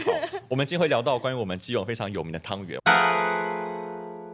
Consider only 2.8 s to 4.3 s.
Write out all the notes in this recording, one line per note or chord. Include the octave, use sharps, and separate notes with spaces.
F3 A3 G#4 A#4 B4 F#5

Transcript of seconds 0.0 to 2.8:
好，我们今天会聊到关于我们基隆非常有名的汤圆。